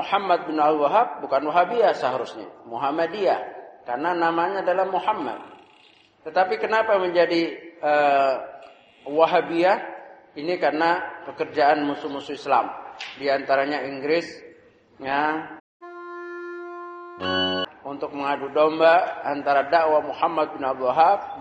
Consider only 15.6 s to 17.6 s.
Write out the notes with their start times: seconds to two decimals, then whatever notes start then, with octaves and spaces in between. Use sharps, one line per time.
15.82 F4
17.20 F#2 C#5 F#6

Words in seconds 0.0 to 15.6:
Muhammad bin Al Wahab bukan Wahabiyah seharusnya Muhammadiyah karena namanya adalah Muhammad tetapi kenapa menjadi e, Wahabiyah ini karena pekerjaan musuh-musuh Islam di antaranya Inggris ya